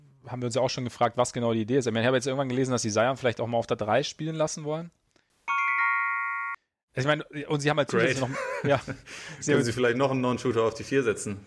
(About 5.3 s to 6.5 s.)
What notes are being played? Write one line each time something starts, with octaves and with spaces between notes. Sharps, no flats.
A#5 C#6 F6 C#7 D#7
C7 D7
B6 C#7
A#5 C#6 F6 A#6 C7